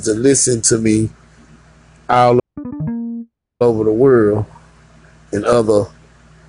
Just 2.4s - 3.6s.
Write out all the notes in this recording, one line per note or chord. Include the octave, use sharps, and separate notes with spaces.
D4
B3
D4
D#3
A#3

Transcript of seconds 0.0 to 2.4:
that listen to me all